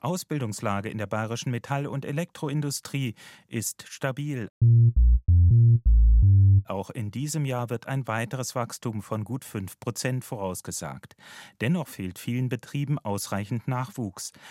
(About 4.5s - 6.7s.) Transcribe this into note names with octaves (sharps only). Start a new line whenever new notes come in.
A#2
A#1
F2
A#2
A1
G2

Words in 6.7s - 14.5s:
Auch in diesem Jahr wird ein weiteres Wachstum von gut fünf Prozent vorausgesagt. Dennoch fehlt vielen Betrieben ausreichend Nachwuchs.